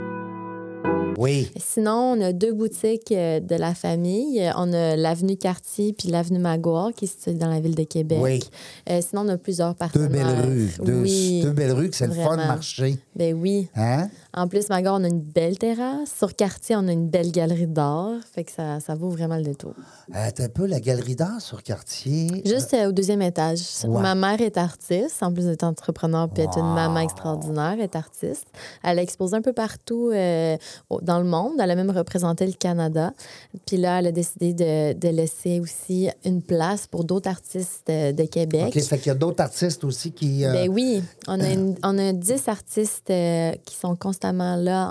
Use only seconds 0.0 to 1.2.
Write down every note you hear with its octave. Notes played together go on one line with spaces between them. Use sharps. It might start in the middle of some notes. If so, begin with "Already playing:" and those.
Already playing: A2 F#3 B4
F#2 E3 G3 B4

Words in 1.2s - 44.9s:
Oui. Sinon, on a deux boutiques euh, de la famille. On a l'avenue Cartier puis l'avenue Maguire qui se situe dans la ville de Québec. Oui. Euh, sinon, on a plusieurs Deux partenaires. belles rues. Deux, oui. deux belles rues que c'est le fun de marcher. Ben oui. Hein? En plus, Maguire, on a une belle terrasse. Sur Cartier, on a une belle galerie d'art. Fait que ça, ça vaut vraiment le détour. Euh, T'as un peu la galerie d'art sur quartier. Juste euh, au deuxième étage. Ouais. Ma mère est artiste, en plus d'être entrepreneur, puis être une Wow. maman extraordinaire, est artiste. Elle a exposé un peu partout euh, dans le monde. Elle a même représenté le Canada. Puis là, elle a décidé de, de laisser aussi une place pour d'autres artistes euh, de Québec. OK, ça fait qu'il y a d'autres artistes aussi qui. euh, Ben oui, on a, une- on a 10 artistes euh, qui sont constamment là